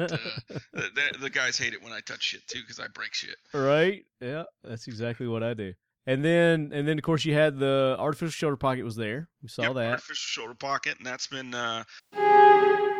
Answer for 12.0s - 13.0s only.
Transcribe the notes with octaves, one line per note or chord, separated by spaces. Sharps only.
G4 G#4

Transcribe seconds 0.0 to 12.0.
but uh, the, the, guys hate it when I touch shit too because I break shit. right, yeah, that's exactly what I do. And then and then of course you had the artificial shoulder pocket was there. We saw Yep, that. artificial shoulder pocket, and that's been. Uh,